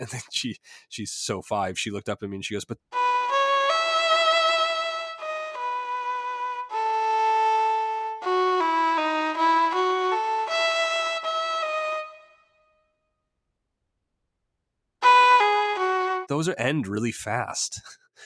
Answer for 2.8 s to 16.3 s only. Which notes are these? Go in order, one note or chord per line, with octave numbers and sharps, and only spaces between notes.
B4
C#5
E5
D#5
B4
A4
F#4
E4
D#4
E4
F#4
A4
E5
E5
D#5
B4
G#4
F#4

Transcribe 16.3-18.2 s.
those are end really fast.